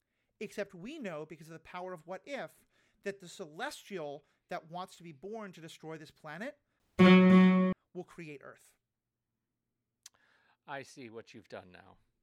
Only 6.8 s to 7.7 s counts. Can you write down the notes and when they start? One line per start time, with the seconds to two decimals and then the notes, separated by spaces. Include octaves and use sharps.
6.99 F#3
7.30 F#3